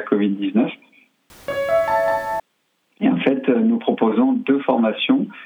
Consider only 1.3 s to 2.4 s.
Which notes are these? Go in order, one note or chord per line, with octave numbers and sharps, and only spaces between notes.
C#5
E5
A5
A5